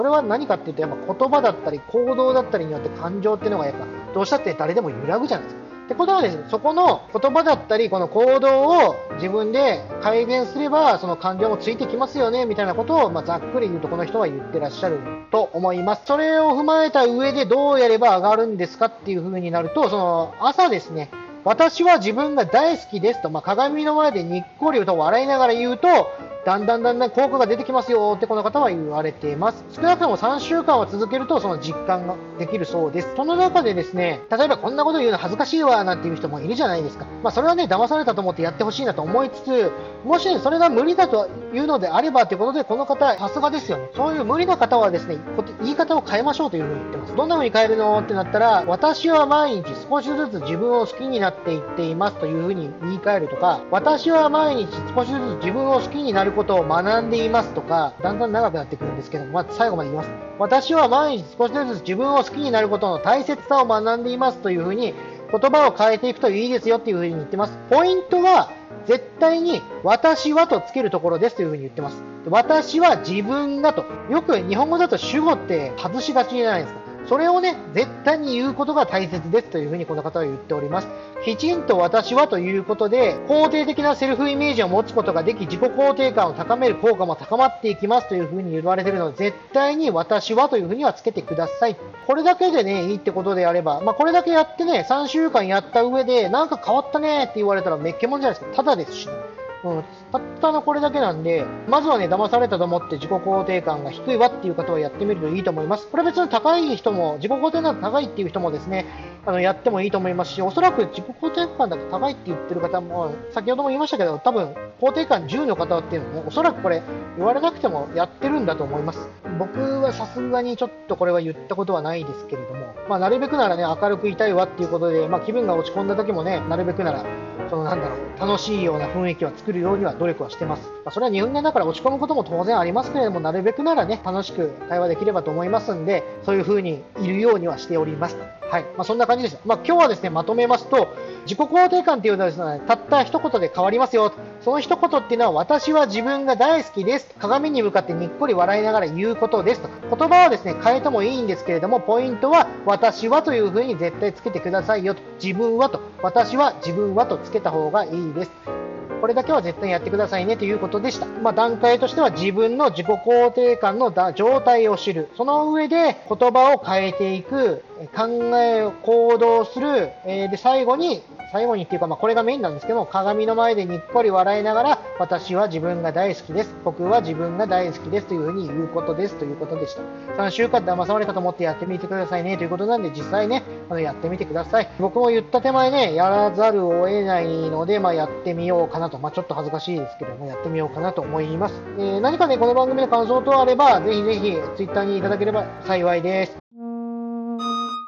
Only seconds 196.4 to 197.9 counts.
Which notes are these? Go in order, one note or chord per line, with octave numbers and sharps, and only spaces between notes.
A#3
D#6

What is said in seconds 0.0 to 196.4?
それは何かっていうと、やっぱ言葉だったり行動だったりによって感情っていうのがやっぱ、どうしたって誰でも揺らぐじゃないですか。ってことはですね、そこの言葉だったり、この行動を自分で改善すれば、その感情もついてきますよね、みたいなことを、まあ、ざっくり言うとこの人は言ってらっしゃると思います。それを踏まえた上でどうやれば上がるんですかっていう風になると、その朝ですね、私は自分が大好きですと、まあ、鏡の前でにっこりと笑いながら言うと、だんだんだんだん効果が出てきますよってこの方は言われています。少なくとも3週間は続けるとその実感ができるそうです。その中でですね、例えばこんなこと言うの恥ずかしいわなんていう人もいるじゃないですか。まあそれはね、騙されたと思ってやってほしいなと思いつつ、もし、それが無理だというのであればということで、この方、さすがですよね。そういう無理な方はですね、言い方を変えましょうというふうに言ってます。どんな風に変えるのってなったら、私は毎日少しずつ自分を好きになっていっていますというふうに言い換えるとか、私は毎日少しずつ自分を好きになることを学んでいますとか、だんだん長くなってくるんですけど、まあ、最後まで言います。私は毎日少しずつ自分を好きになることの大切さを学んでいますというふうに、言葉を変えていくといいですよっていうふうに言ってます。ポイントは、絶対に私はとつけるところですというふうに言ってます。私は自分がと。よく日本語だと主語って外しがちじゃないですか。それをね、絶対に言うことが大切ですというふうにこの方は言っております。きちんと私はということで、肯定的なセルフイメージを持つことができ、自己肯定感を高める効果も高まっていきますというふうに言われているので、絶対に私はというふうにはつけてください。これだけでね、いいってことであれば、まあ、これだけやってね、3週間やった上で、なんか変わったねって言われたらめっけもんじゃないですか。ただですし、ね。うん、たったのこれだけなんで、まずはね、騙されたと思って自己肯定感が低いわっていう方はやってみるといいと思います。これ別に高い人も、自己肯定感が高いっていう人もですね、あの、やってもいいと思いますし、おそらく自己肯定感だと高いって言ってる方も、先ほども言いましたけど、多分、肯定感10の方っていうのも、おそらくこれ、言われなくてもやってるんだと思います。僕はさすがにちょっとこれは言ったことはないですけれども、まあ、なるべくならね、明るくいたいわっていうことで、まあ、気分が落ち込んだ時もね、なるべくなら、そのなんだろう、楽しいような雰囲気を作るようには努力はしてます。まあ、それは人間だから落ち込むことも当然ありますけれども、なるべくならね、楽しく会話できればと思いますんで、そういう風にいるようにはしております。はい。まあ、そんな感じです。まあ、今日はですね、まとめますと、自己肯定感っていうのはですね、たった一言で変わりますよ。その一言っていうのは、私は自分が大好きです。鏡に向かってにっこり笑いながら言うことですと。言葉はですね、変えてもいいんですけれども、ポイントは、私はという風に絶対つけてくださいよと。自分はと。私は自分はとつけた方がいいです。これだけは絶対にやってくださいねということでした。まあ、段階としては自分の自己肯定感の状態を知る。その上で言葉を変えていく。考え、行動する。えー、で、最後に最後にっていうか、まあ、これがメインなんですけど、鏡の前でにっこり笑いながら、私は自分が大好きです。僕は自分が大好きですというふうに言うことですということでした。3週間騙されたと思ってやってみてくださいねということなんで、実際ね、あのやってみてください。僕も言った手前ね、やらざるを得ないので、まあ、やってみようかなと。まあ、ちょっと恥ずかしいですけども、やってみようかなと思います。えー、何かね、この番組の感想等あれば、ぜひぜひ、ツイッターにいただければ幸いです。